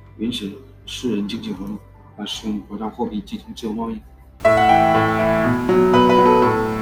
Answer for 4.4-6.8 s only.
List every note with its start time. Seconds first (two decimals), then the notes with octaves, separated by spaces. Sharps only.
4.45 A2 E5
4.57 F#5
4.69 E3 G5
4.94 A2
5.19 E3
5.44 B2
5.69 F#3
5.93 B2 B4
6.09 B4
6.18 F#3
6.26 A4
6.42 A2 A4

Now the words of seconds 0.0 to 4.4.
允许私人经济活动和使用国家货币进行自由贸易。